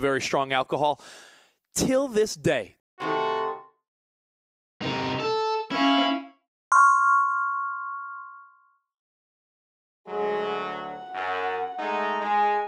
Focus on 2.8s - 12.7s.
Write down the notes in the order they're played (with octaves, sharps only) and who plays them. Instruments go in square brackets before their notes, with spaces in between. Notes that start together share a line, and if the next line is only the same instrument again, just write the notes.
[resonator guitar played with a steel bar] C3 D#3 A3 [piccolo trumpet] F#4 [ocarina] C6
[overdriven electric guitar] C3 D#4
A4
[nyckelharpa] C#4 F5 [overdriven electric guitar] E4
[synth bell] C6 C#6 F6
[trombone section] D2 F#3 [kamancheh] G#3
[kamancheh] F#5
[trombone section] F#2
G#3 A3 D#4
[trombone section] G#3 [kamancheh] G#5